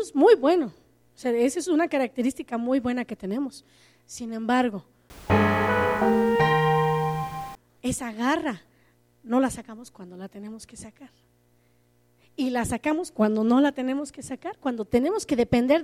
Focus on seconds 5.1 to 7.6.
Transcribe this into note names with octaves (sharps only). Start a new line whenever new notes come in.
A#1 G2 G#3 A4 G#5
B4
A3 G4 A#4
D#3 G5 C6 A#6